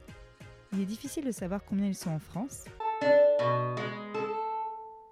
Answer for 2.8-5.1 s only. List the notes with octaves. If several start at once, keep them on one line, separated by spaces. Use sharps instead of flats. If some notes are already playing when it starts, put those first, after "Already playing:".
Already playing: A4
D4
B2
G#3
A4